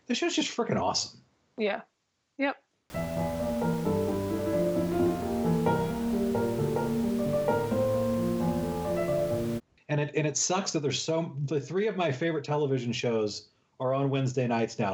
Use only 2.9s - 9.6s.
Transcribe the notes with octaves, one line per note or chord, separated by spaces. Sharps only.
E2 E5
E2
A#3 D5
E3 A#4
G2 A4
G2 G4
A3 E4
D4
E4
F3 D4
F2 E4
F4
F2
F4
A#3 G4
E3 A4
C2 A#4
A#3
G3
A#2 A#4
D2 A4
A#4
A#3 A4
G3
D5
D3
D5
A2 A#4
A2 C5
A#3
F3
E2
A3
F3 D5
E5
D3 D5
D5
A#2 D5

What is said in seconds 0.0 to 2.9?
This show's just freaking awesome. Yeah. Yep.